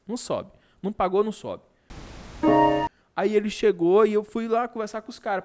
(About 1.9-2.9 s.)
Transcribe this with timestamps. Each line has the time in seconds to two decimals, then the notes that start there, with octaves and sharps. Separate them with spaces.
2.43 C#3 D#4 D5 D#5 A#5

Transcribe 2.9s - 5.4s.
Aí ele chegou e eu fui lá conversar com os caras.